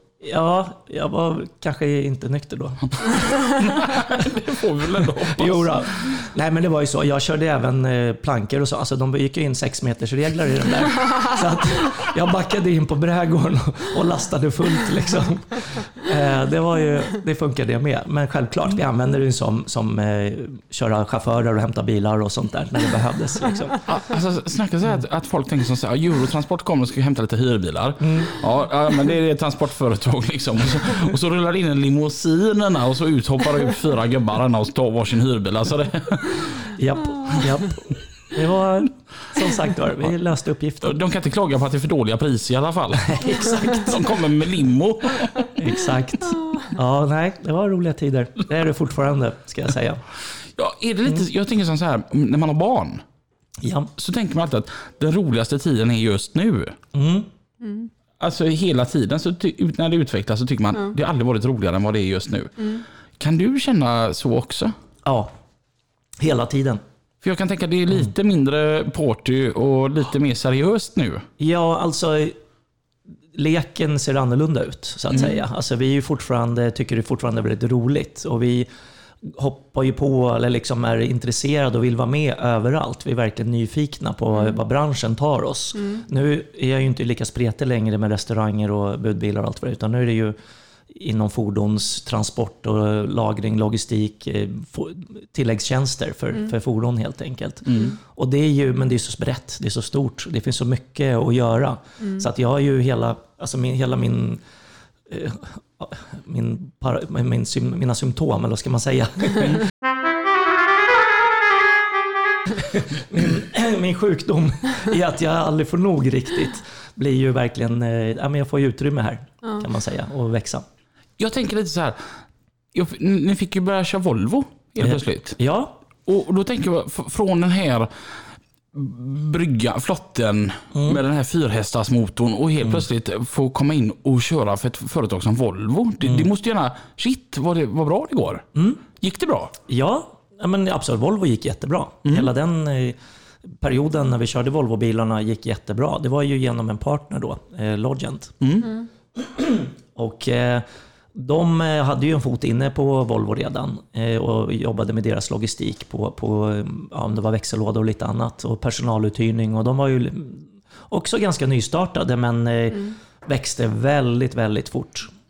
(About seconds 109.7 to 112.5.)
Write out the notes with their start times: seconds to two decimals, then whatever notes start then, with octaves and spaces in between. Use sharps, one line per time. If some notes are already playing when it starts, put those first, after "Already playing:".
109.83 C4
110.04 E4
110.25 G4
110.35 F#4
110.46 E4
110.51 F#4
110.56 F4
110.67 G4
110.77 G#4
110.88 B4
110.94 A#4
110.99 A4
111.09 G#4
111.19 A#4
111.30 A4
111.41 G#4
111.50 G4
111.59 G#4
111.93 G4
112.14 G4
112.24 G#4